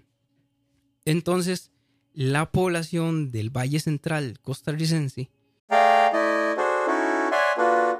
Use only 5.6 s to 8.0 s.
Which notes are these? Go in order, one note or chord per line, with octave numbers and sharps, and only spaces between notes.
A3 G#4 D5 F5 G5 A#5
A3 E4 D5 D#5
D4 F#4 G#4 A4 C5
C#4 D#4 E4 F#4 A4
C#5 D5 E5 F#5 G#5 C6
A#3 D4 F4 F#4 A4 B4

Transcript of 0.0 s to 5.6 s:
Entonces, la población del Valle Central costarricense